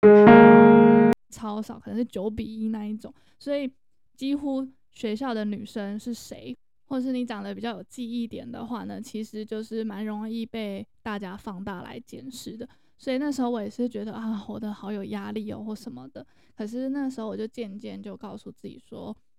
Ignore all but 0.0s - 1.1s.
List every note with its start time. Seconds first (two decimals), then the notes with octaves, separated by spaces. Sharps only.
0.03 G#3
0.27 A#3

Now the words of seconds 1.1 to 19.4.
超少，可能是九比一那一种。所以几乎学校的女生是谁，或者是你长得比较有记忆点的话呢，其实就是蛮容易被大家放大来检视的。所以那时候我也是觉得啊，活得好有压力哦，或什么的。可是那时候我就渐渐就告诉自己说，